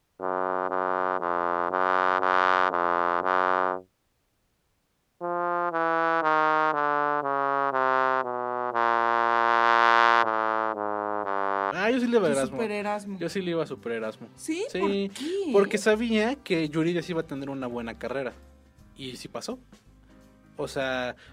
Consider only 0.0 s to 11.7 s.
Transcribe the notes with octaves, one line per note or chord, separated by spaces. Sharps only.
F#2
F#2
F2
F#2
F#2
F2
F#2
F3
E3
D#3
D3
C#3
C3
B2
A#2
A2
G#2
G2